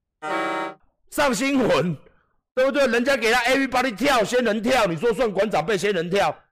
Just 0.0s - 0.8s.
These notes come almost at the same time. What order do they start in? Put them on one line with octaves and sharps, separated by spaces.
D#3 G3 F#3 E4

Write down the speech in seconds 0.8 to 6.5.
上新闻，对不对？人家给他 everybody 跳仙人跳，你说算馆长被仙人跳？